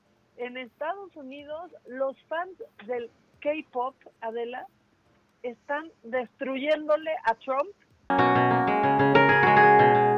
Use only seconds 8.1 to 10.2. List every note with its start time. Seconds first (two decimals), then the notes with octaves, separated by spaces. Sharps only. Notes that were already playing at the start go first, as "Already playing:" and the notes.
Already playing: F#3 A#3 C#4
8.18 B2 F#4
8.35 B2
8.51 A#3
8.67 G#3
8.83 C#3
8.99 C#3
9.14 C#3 A#4
9.29 C#3 G#4
9.43 G#3 F#4
9.56 G#4
9.63 G#3
9.79 B2
9.95 B2